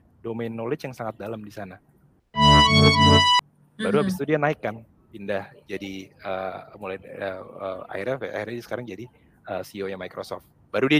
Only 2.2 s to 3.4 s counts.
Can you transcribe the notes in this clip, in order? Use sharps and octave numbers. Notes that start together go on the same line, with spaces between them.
D2 D3 A3 B5
F#2 D3 A3 C#6
F#2 D3 A3 B5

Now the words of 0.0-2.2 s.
domain knowledge yang sangat dalam di sana.